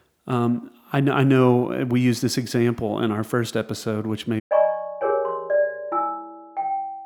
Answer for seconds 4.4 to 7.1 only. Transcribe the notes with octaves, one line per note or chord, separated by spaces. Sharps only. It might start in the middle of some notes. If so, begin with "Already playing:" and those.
D5 D#5 G#5 A#5 B5 C#6
G4 G#4 A#4 C#5 G#5
C6
D5
E4 G#5 E6
G5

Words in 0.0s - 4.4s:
um, I, know, I know we used this example in our first episode, which may